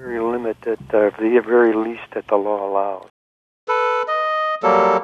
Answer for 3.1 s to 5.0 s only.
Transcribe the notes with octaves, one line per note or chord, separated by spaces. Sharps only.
A4 B4
D#5
F#3 G3 A#3 A4